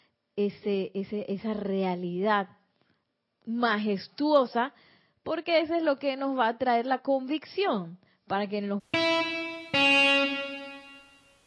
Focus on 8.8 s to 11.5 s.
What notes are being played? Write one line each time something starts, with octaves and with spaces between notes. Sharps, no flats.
E4
C#4